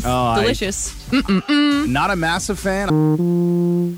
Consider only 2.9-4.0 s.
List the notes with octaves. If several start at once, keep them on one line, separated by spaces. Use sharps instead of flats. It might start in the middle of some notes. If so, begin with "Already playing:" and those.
Already playing: D#3
F3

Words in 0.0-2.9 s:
Oh, I- Delicious. Not a massive fan.